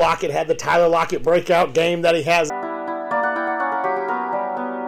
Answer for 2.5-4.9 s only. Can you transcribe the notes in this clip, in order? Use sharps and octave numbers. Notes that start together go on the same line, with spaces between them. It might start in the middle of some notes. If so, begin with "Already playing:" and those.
Already playing: G3 B3 D4 B4 E5
E4
E4
A#3 D5
F#5
E4 G5
F#5
C#4 F#5
A#4
F#3 G4
G4
B3 A#4
G3
B3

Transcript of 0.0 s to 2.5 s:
Lockett had the Tyler Lockett breakout game that he has